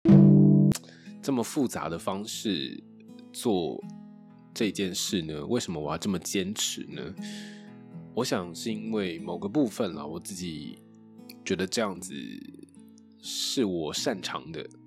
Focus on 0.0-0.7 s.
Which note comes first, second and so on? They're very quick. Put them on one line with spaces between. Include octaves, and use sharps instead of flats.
E4 G3 D3